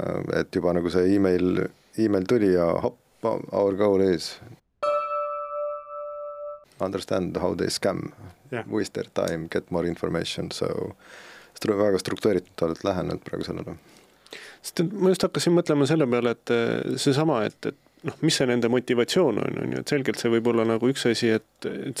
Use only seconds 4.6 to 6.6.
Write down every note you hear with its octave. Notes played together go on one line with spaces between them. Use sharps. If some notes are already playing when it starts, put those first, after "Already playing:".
D5 D6 E6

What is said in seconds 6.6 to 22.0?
understand how they scam yeah., waste their time, get more information, so stru-, väga struktureeritud oled lähenenud praegu sellele sest ma just hakkasin mõtlema selle peale, et eh, seesama, et, et noh, mis see nende motivatsioon on, on ju, et selgelt see võib olla nagu üks asi, et, et